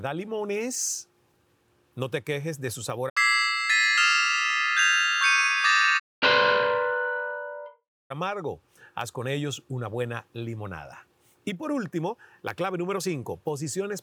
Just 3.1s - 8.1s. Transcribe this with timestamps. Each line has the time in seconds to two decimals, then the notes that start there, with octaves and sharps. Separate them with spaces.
3.17 D6 E6 G#6 B6 C7
3.70 A6 B6 D#7
3.97 D#6 F6 E7 F7
4.77 G6 G#6 B6 F7
5.21 C#6 G6 C#7 D#7
5.64 D6 D#6 A6 A#6
6.23 A#4 B4 D5 B5 C6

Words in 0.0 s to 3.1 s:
da limones, no te quejes de su sabor